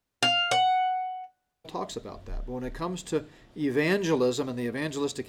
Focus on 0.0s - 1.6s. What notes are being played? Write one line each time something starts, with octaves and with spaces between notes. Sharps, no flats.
F5
F#5